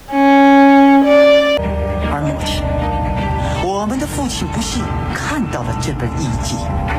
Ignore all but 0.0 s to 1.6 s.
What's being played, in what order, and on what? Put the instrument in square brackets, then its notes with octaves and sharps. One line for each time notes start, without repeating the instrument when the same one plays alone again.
[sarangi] C#4
D5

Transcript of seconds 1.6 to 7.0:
而某天。我们的父亲不幸看到了这本日记。